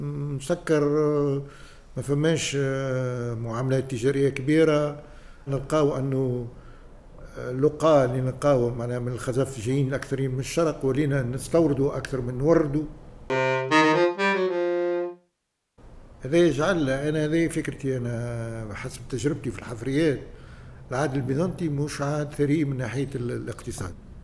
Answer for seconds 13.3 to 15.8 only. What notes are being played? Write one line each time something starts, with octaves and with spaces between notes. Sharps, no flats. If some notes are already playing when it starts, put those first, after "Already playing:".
Already playing: C3
D#3
D#3
F3
G3
F#3
F3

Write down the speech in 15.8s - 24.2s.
هذا يجعل أنا هذه فكرتي أنا حسب تجربتي في الحفريات. العهد البيزنطي مش عهد ثري من ناحية الاقتصاد.